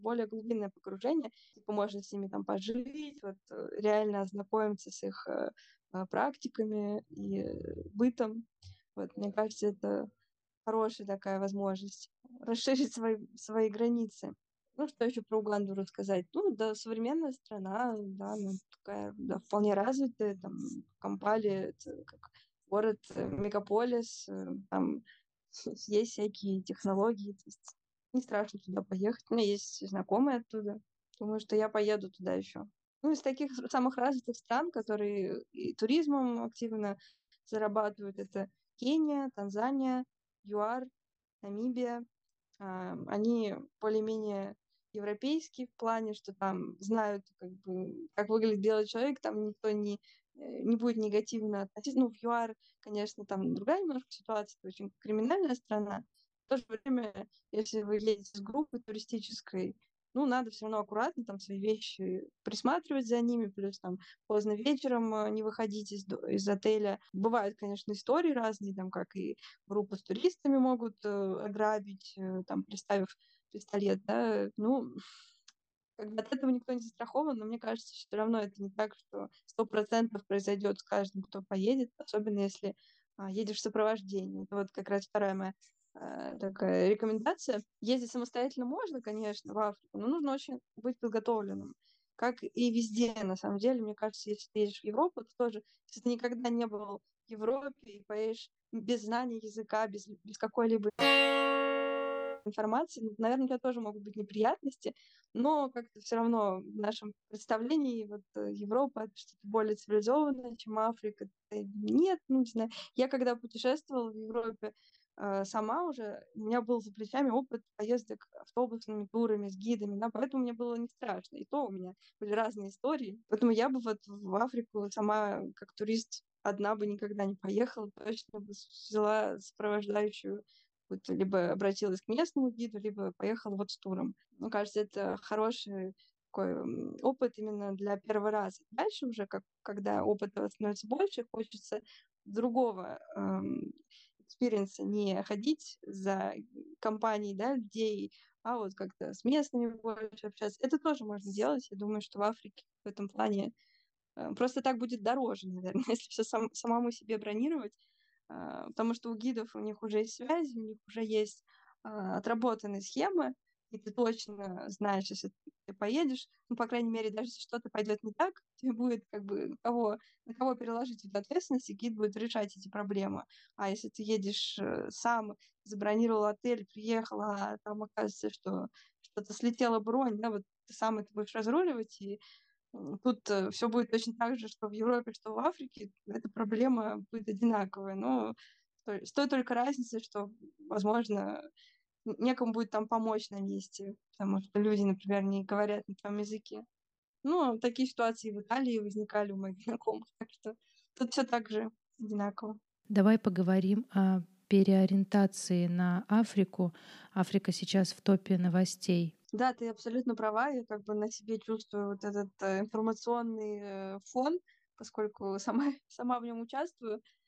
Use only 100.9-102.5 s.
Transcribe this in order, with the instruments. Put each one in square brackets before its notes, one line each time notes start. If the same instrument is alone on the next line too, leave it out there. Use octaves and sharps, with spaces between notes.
[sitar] A#3 C#4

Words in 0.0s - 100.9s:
более глубинное погружение, типа можно с ними там пожить, вот э, реально ознакомиться с их э, практиками и бытом. Вот, мне кажется, это хорошая такая возможность расширить свои, свои границы. Ну, что еще про Уганду рассказать? Ну, да, современная страна, да, она такая, да, вполне развитая, там, Кампали, это как город, э, мегаполис, э, там есть всякие технологии, то есть не страшно туда поехать. У меня есть знакомые оттуда, думаю, что я поеду туда еще. Ну, из таких самых развитых стран, которые и туризмом активно зарабатывают, это Кения, Танзания, ЮАР, Намибия, а, они более-менее европейские в плане, что там знают, как бы, как выглядит белый человек, там никто не, э, не будет негативно относиться. Ну, в ЮАР, конечно, там другая немножко ситуация, это очень криминальная страна. В то же время, если вы едете с группой туристической, ну, надо все равно аккуратно там свои вещи присматривать за ними, плюс там поздно вечером э, не выходить из, из отеля. Бывают, конечно, истории разные, там, как и группа с туристами могут э, ограбить, э, там, приставив пистолет, да, ну, как бы от этого никто не застрахован, но мне кажется, все равно это не так, что сто процентов произойдет с каждым, кто поедет, особенно если а, едешь в сопровождении. Вот как раз вторая моя такая рекомендация. Ездить самостоятельно можно, конечно, в Африку, но нужно очень быть подготовленным. Как и везде, на самом деле, мне кажется, если ты едешь в Европу, то тоже, если ты никогда не был в Европе и поедешь без знания языка, без, без какой-либо